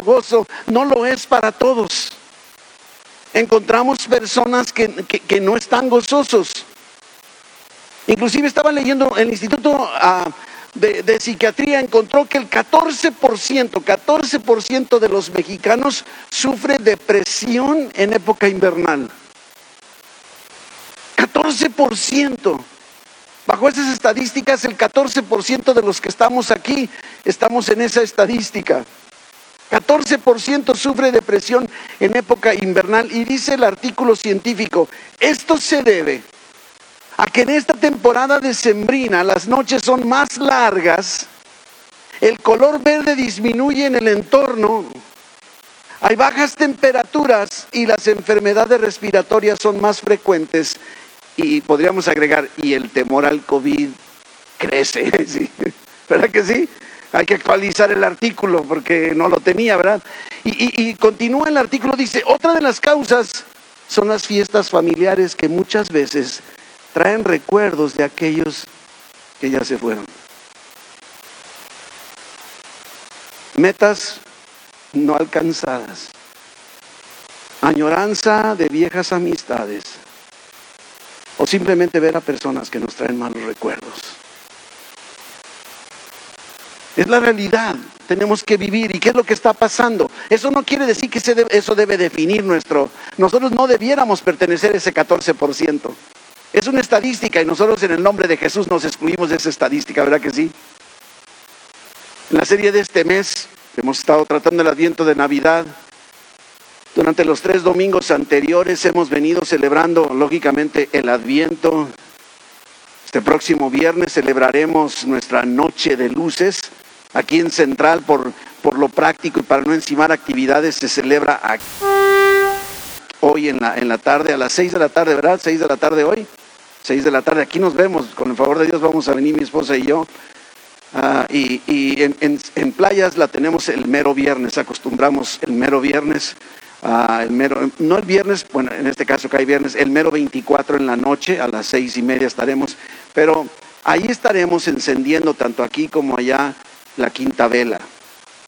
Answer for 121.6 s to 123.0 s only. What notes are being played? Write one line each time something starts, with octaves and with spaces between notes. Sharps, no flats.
G4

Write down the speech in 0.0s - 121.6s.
gozo, no lo es para todos. Encontramos personas que, no están gozosos. Inclusive estaba leyendo el Instituto ah, de, de, Psiquiatría, encontró que el 14%, 14% de los mexicanos sufre depresión en época invernal. 14%. Bajo esas estadísticas, el 14% de los que estamos aquí estamos en esa estadística. 14% sufre depresión en época invernal y dice el artículo científico, esto se debe a que en esta temporada decembrina las noches son más largas, el color verde disminuye en el entorno, hay bajas temperaturas y las enfermedades respiratorias son más frecuentes y podríamos agregar, y el temor al COVID crece, ¿verdad que sí? Hay que actualizar el artículo porque no lo tenía, ¿verdad? Y, continúa el artículo, dice, otra de las causas son las fiestas familiares que muchas veces traen recuerdos de aquellos que ya se fueron. Metas no alcanzadas. Añoranza de viejas amistades o simplemente ver a personas que nos traen malos recuerdos. Es la realidad, tenemos que vivir. ¿Y qué es lo que está pasando? Eso no quiere decir que eso debe definir nuestro... Nosotros no debiéramos pertenecer a ese 14%. Es una estadística y nosotros en el nombre de Jesús nos excluimos de esa estadística, ¿verdad que sí? En la serie de este mes hemos estado tratando el adviento de Navidad. Durante los tres domingos anteriores hemos venido celebrando, lógicamente, el Adviento. Este próximo viernes celebraremos nuestra noche de luces. Aquí en Central, por, por lo práctico y para no encimar actividades, se celebra